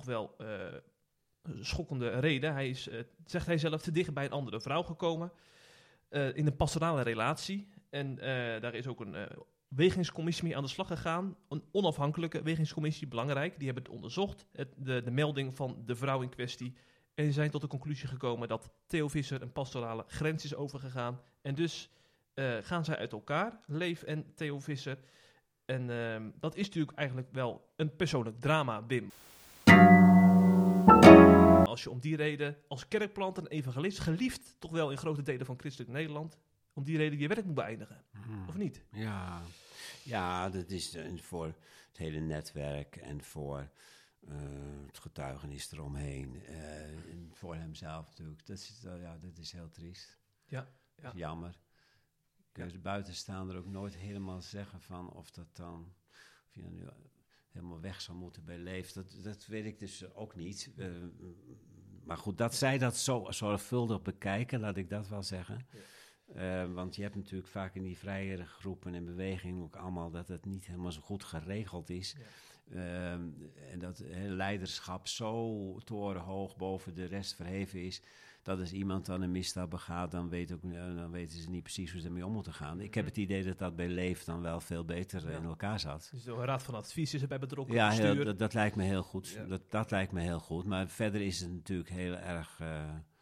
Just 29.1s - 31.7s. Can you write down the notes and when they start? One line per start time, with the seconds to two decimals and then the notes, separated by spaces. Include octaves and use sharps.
29.67 G2 F3 F#3 F5 B6
30.87 D#1 A5 E6
31.03 F2 F#3 G#3 C#4 E4 D#5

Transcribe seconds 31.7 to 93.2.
Als je om die reden als kerkplant en evangelist, geliefd toch wel in grote delen van christelijk Nederland, om die reden je werk moet beëindigen. Hmm. Of niet? Ja. ja, dat is voor het hele netwerk en voor uh, het getuigenis eromheen. Uh, en voor hemzelf natuurlijk. Dat is, uh, ja, dat is heel triest. Ja. ja. jammer. Kun je ja. buitenstaander ook nooit helemaal zeggen van of dat dan... Of je nu helemaal weg zou moeten bij Leef. Dat, dat weet ik dus ook niet. Uh, maar goed, dat zij dat zo zorgvuldig bekijken, laat ik dat wel zeggen. Ja. Eh, want je hebt natuurlijk vaak in die vrijere groepen en bewegingen ook allemaal dat het niet helemaal zo goed geregeld is. Ehm, en dat leiderschap zo torenhoog boven de rest verheven is. Dat als iemand dan een misstap begaat, dan, weet ook, eh, dan weten ze niet precies hoe ze ermee om moeten gaan. Ik heb het idee dat dat bij Leef dan wel veel beter eh, Ja. in elkaar zat. Dus de raad van advies is erbij betrokken. Ja, heel- dat, dat lijkt me heel goed. Ja. Dat, dat lijkt me heel goed. Maar verder is het natuurlijk heel erg eh,